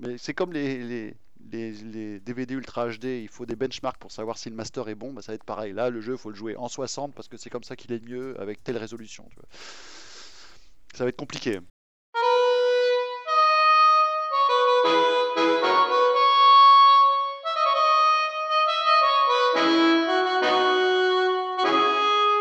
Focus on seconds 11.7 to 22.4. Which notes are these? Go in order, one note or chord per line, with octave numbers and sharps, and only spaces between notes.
A#4
B4
D#5
C#5
B4
B4
E4 G#4 B4
E4 G#4 B4
F#4 A#4 C#5
B4
C#5
E5
D#5
C#5
D#5
D#5
E5
D#5
C#5
B4
G#3 C#4 E4
F#4
F#4
B3 D#4 F#4
F#4
C#4 E4 G#4